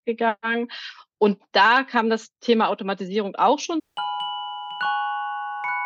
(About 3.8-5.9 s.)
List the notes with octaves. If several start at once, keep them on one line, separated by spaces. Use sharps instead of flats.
G#5 B5 F6 F#7
F#7
F#7
G#5 C#6 F#6 F7
B5 F#6 C#7